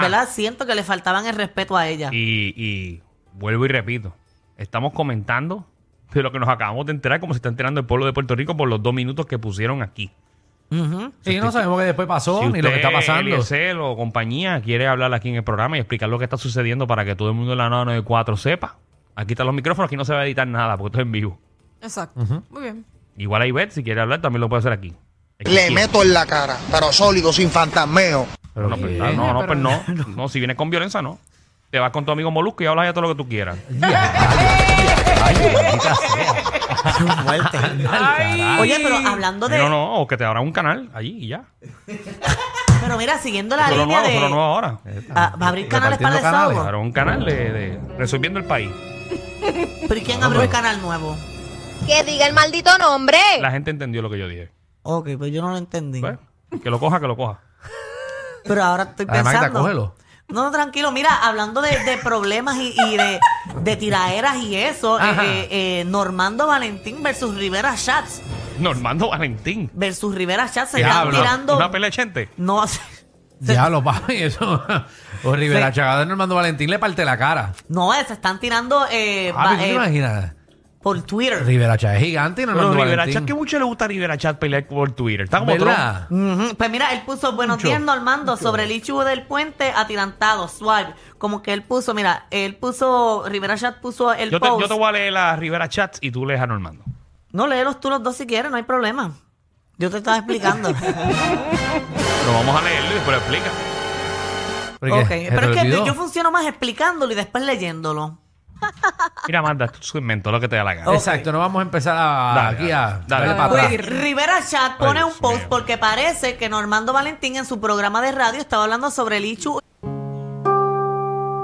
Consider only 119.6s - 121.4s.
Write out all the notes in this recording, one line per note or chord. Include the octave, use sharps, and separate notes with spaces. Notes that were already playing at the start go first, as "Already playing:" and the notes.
C#3 G#3
G4